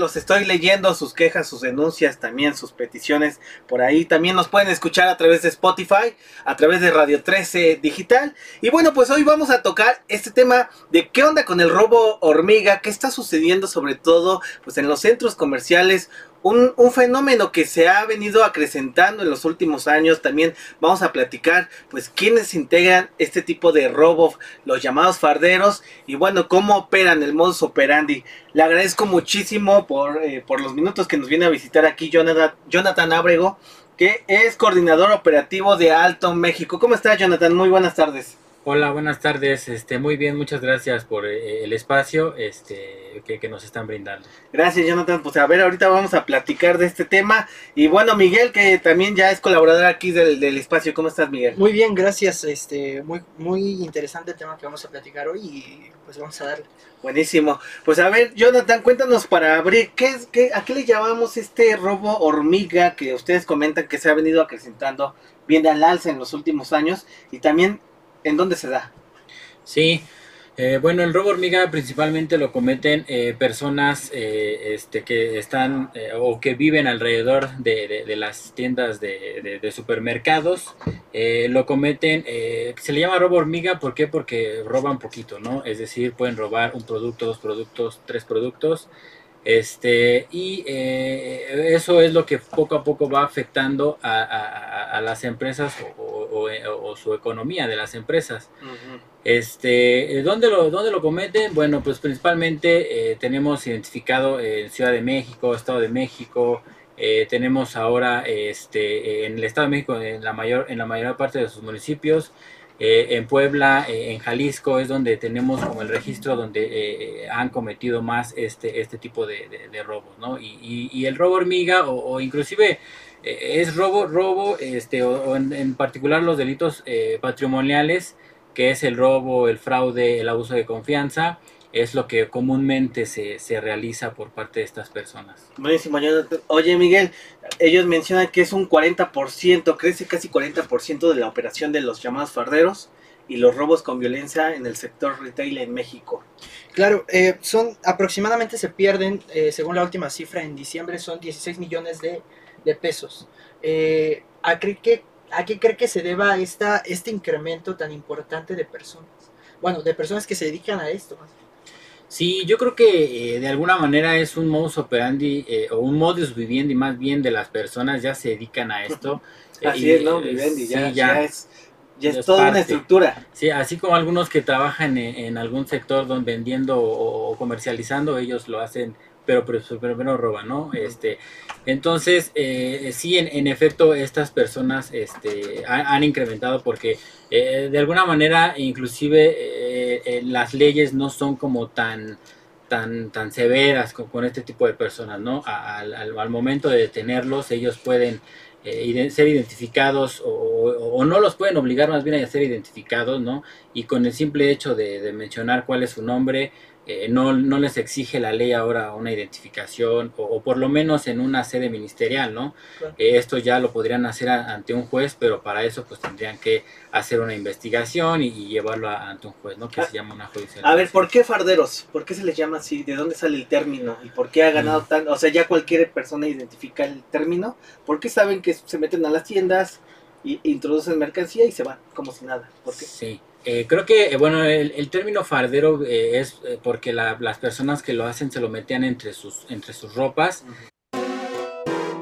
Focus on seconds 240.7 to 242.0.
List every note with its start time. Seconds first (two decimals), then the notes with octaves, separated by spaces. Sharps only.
240.93 G#3 B3 C4 F#4
241.34 B4 E5
241.66 E3 F#3 C4 G#4 A#4 D5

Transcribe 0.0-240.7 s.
Los estoy leyendo, sus quejas, sus denuncias, también sus peticiones por ahí. También nos pueden escuchar a través de Spotify, a través de Radio 13 Digital. Y bueno, pues hoy vamos a tocar este tema de qué onda con el robo hormiga, qué está sucediendo sobre todo pues en los centros comerciales un, fenómeno que se ha venido acrecentando en los últimos años. También vamos a platicar, pues, quiénes integran este tipo de robo, los llamados farderos, y bueno, cómo operan el modus operandi. Le agradezco muchísimo por, eh, por los minutos que nos viene a visitar aquí Jonathan, Jonathan Abrego, que es coordinador operativo de Alto México. ¿Cómo está, Jonathan? Muy buenas tardes. Hola, buenas tardes. Este, muy bien, muchas gracias por eh, el espacio este, que, nos están brindando. Gracias, Jonathan. Pues a ver, ahorita vamos a platicar de este tema. Y bueno, Miguel, que también ya es colaborador aquí del, espacio. ¿Cómo estás, Miguel? Muy bien, gracias. Este, muy, muy interesante el tema que vamos a platicar hoy y pues vamos a darle. Buenísimo. Pues a ver, Jonathan, cuéntanos para abrir, ¿qué es, qué, ¿a qué le llamamos este robo hormiga que ustedes comentan que se ha venido acrecentando bien al alza en los últimos años? Y también ¿En dónde se da? Sí, eh, bueno, el robo hormiga principalmente lo cometen eh, personas eh, este, que están o que viven alrededor de, las tiendas de, supermercados. lo cometen, se le llama robo hormiga, ¿por qué? Porque roban poquito, ¿no? Es decir, pueden robar un producto, dos productos, tres productos. Este, y eso es lo que poco a poco va afectando a, las empresas o, o, su economía de las empresas. este, ¿dónde, lo, ¿Dónde lo cometen? Bueno, pues principalmente eh, tenemos identificado en Ciudad de México, Estado de México, eh, tenemos ahora este, en el Estado de México en la mayor, en la mayor parte de sus municipios. Eh, en Puebla, en Jalisco es donde tenemos como el registro donde han cometido más este, este tipo de, robos, ¿no? Y, el robo hormiga o, o inclusive eh, es robo, robo, este, o, en, particular los delitos eh, patrimoniales, que es el robo, el fraude, el abuso de confianza, es lo que comúnmente se, se realiza por parte de estas personas. Buenísimo, oye Miguel, ellos mencionan que es un 40%, crece casi 40% de la operación de los llamados farderos y los robos con violencia en el sector retail en México. Claro, eh, son aproximadamente se pierden, según la última cifra en diciembre, son 16 millones de de pesos. Eh, ¿a, qué, ¿A qué cree que se deba esta, este incremento tan importante de personas? Bueno, de personas que se dedican a esto. Sí, yo creo que eh, de alguna manera es un modus operandi eh, o un modus vivendi más bien de las personas ya se dedican a esto. Así es, ¿no? Vivendi, ya, ya, es, ya es toda una estructura. Sí, así como algunos que trabajan en, algún sector donde vendiendo o, comercializando, ellos lo hacen pero, pero, pero, pero roban, ¿no? Este, entonces, eh, sí, en, efecto, estas personas este, han, incrementado porque eh, de alguna manera, inclusive, eh, las leyes no son como tan, tan, tan severas con, este tipo de personas, ¿no? Al, al, momento de detenerlos, ellos pueden ser identificados o, no los pueden obligar más bien a ser identificados, ¿no? Y con el simple hecho de, de mencionar cuál es su nombre, eh, no, no, les exige la ley ahora una identificación o, por lo menos en una sede ministerial, ¿no? Eh, esto ya lo podrían hacer ante un juez, pero para eso pues tendrían que hacer una investigación y, llevarlo ante un juez, ¿no? Que se llama una judicial. A ver, ¿por qué farderos? ¿Por qué se les llama así? ¿De dónde sale el término? ¿Y por qué ha ganado mm. tan... O sea, ya cualquier persona identifica el término. ¿Por qué saben que se meten a las tiendas y introducen mercancía y se van como si nada? ¿Por qué? Sí. Eh, creo que, eh, bueno, el, término fardero eh, es porque las personas que lo hacen se lo metían entre sus, entre sus ropas.